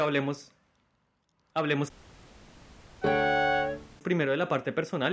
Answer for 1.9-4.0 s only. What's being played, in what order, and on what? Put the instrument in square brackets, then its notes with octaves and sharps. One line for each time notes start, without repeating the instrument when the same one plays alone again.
[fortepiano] D2 A3 [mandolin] F#4 G5 [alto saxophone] C#5 [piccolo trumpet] F#5